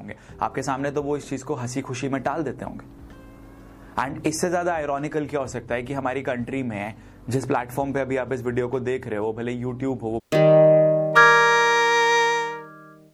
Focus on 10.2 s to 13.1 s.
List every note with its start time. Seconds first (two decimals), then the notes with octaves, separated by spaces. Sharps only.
10.32 D#3 G3
11.16 A#4 D6 F6 G#6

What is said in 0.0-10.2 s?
होंगे। आपके सामने तो वो इस चीज़ को हँसी खुशी में टाल देते होंगे। एंड इससे ज़्यादा आयरॉनिकल क्या हो सकता है कि हमारी कंट्री में, जिस प्लेटफॉर्म पे अभी आप इस वीडियो को देख रहे हो भले यूट्यूब हो, वो